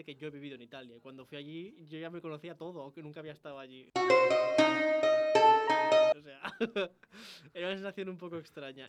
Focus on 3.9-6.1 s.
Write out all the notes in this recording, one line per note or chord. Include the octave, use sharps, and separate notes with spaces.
F#4
C5
D#5
D#4
D#5
A4
D#4
D#5